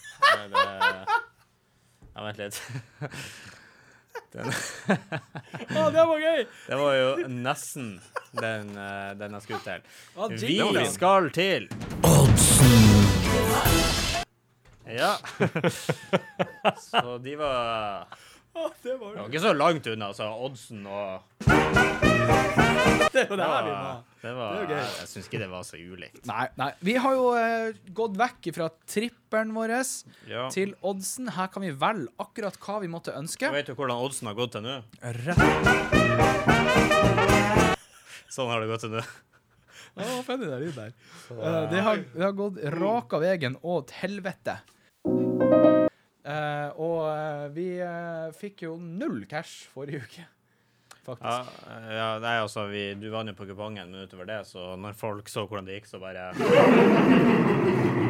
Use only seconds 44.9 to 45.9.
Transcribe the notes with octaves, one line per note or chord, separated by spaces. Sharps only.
B2 F#3 C4 D#4
B2 F#3 C4 D#4 C5
D#4 D#5
D#4 D#5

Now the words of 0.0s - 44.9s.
Det Ja, vent litt. Å, det var gøy! Det var jo nesten den, eh, den jeg skulle til. Ah, Vi skal til Ja. Så de var det var ikke så langt unna, altså. Oddsen og det, var det her vi var. det var, Det er gøy. jeg syns ikke det var så ulikt. Nei, nei. Vi har jo eh, gått vekk fra trippelen vår Ja. til oddsen. Her kan vi velge akkurat hva vi måtte ønske. Vet du hvordan oddsen har gått til nå? Rett. Sånn har det gått til nå. Funny det lyden der. Uh, det, har, det har gått raka veien og til helvete.